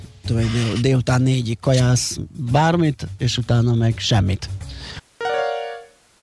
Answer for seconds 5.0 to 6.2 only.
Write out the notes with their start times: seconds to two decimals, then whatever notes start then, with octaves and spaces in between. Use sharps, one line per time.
5.21 A#4
5.25 F#5
5.29 D5
5.34 C#5
5.38 F5